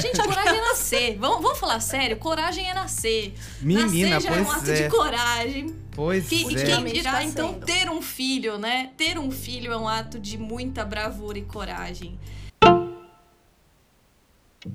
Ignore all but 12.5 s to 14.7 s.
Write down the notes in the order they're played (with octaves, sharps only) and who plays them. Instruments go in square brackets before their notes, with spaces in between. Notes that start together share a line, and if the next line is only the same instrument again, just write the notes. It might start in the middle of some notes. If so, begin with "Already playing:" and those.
[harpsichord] F4 A4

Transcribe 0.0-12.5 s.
Gente, coragem é nascer. Vamos, vamos falar sério? Coragem é nascer. Menina, nascer já é um ato é. de coragem. Pois Que, e é. quem Ultimamente dirá, tá então, sendo. ter um filho, né? Ter um filho é um ato de muita bravura e coragem.